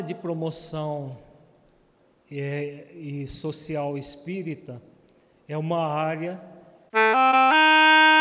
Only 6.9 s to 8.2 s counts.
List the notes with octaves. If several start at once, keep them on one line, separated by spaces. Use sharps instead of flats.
A3
C4
C4
D#4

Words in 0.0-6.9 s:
de promoção é, e social espírita é uma área